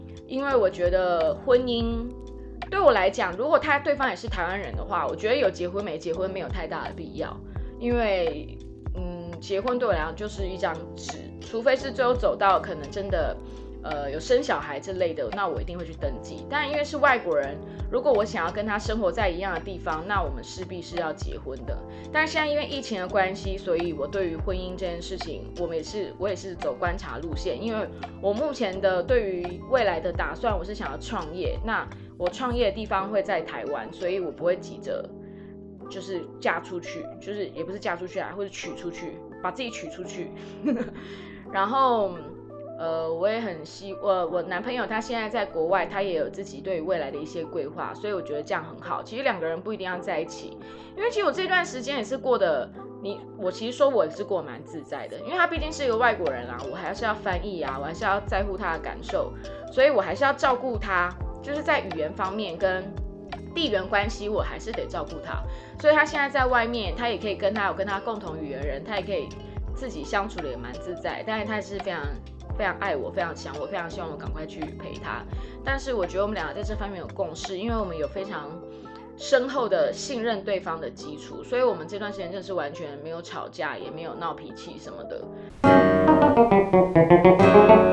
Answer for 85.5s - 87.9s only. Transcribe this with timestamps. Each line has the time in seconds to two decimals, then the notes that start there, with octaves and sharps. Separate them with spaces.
85.64 F#2 D#3 G3 C#4
86.08 D#4
86.22 D4
86.37 A#3
86.51 G3
86.73 F#3
86.96 E3
87.10 F3
87.25 F#3
87.39 F#2 D#3 F#3 G3
87.54 G#3
87.69 A3